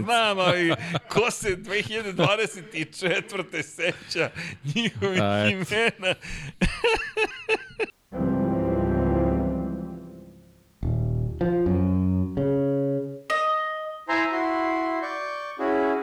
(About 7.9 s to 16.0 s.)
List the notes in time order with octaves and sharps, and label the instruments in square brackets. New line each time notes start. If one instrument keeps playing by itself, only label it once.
[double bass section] C#2 G#2 E3 F3 G3 C4
[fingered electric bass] D#1
F3
F#2
C#3
[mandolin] D#5
[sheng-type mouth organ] E4 C5 E5 G#5 A#5 C6
E4 F#4 C6
D5 C#6 G6
C#4 E4 F#4 G#4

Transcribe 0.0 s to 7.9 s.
znam, ali ko se 2024. seća njihovih A, imena?